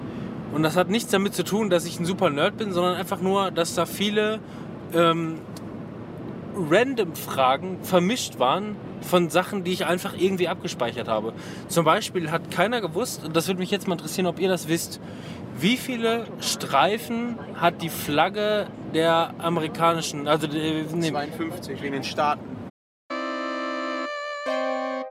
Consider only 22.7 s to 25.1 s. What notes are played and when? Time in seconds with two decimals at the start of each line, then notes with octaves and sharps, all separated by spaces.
23.10 C4 D#4 E4 D5
24.46 C4 C5 C#5 D#5 G5